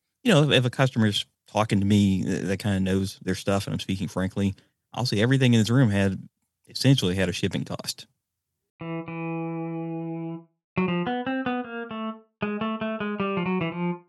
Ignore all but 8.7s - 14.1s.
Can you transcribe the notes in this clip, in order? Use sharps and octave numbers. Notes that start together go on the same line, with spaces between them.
E3
E3
F#3
F3
B3
C4
B3
A#3
A3
G#3
A3
A3
G#3
G3
F3
F#3
E3
F3